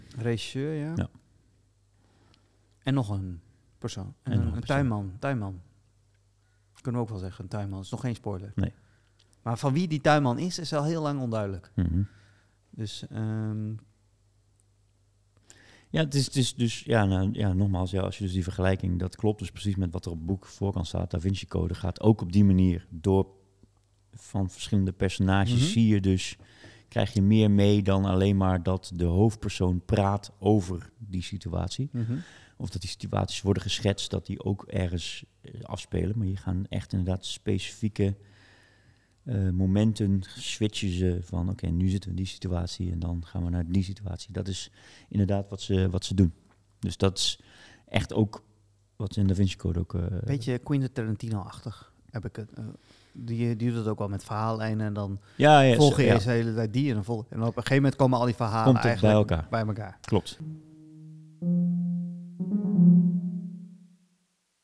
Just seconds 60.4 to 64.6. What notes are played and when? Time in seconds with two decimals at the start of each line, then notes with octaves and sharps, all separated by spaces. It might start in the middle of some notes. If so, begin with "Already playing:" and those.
Already playing: D#3
61.42 F3
62.40 F#3
62.51 G#3
62.64 F#3
62.75 F3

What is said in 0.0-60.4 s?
regisseur, ja. Ja. En nog een persoon. En En een, persoon. tuinman. Tuinman. Kunnen we ook wel zeggen, een tuinman. Is nog geen spoiler. Nee. Maar van wie die tuinman is, is al heel lang onduidelijk. Mhm. Dus ehm, Ja, het is, het is dus, ja, nou, ja, nogmaals, ja, als je dus die vergelijking, dat klopt dus precies met wat er op boek voorkant staat. Da Vinci Code gaat ook op die manier door van verschillende personages Mhm. zie je dus, krijg je meer mee dan alleen maar dat de hoofdpersoon praat over die situatie. Of dat die situaties worden geschetst, dat die ook ergens eh, afspelen. Maar je gaan echt inderdaad specifieke eh, momenten switchen ze van oké, nu zitten we in die situatie en dan gaan we naar die situatie. Dat is inderdaad wat ze, wat ze doen. Dus dat is echt ook wat in Da Vinci Code ook... eh, beetje Quentin Tarantino-achtig heb ik het. Die, die doet het ook wel met verhaallijnen en dan ja, ja, volg je ja, eerst de hele tijd die en dan volg en op een gegeven moment komen al die verhalen Komt bij elkaar. bij elkaar. klopt.